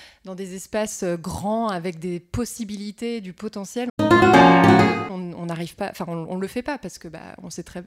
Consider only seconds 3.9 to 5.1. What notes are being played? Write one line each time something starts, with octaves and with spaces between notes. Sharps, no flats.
D#4
F4
F#4
F3 A#3 C#4
G4
F#4
G#4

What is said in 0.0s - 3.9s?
dans des espaces grands avec des possibilités, du potentiel?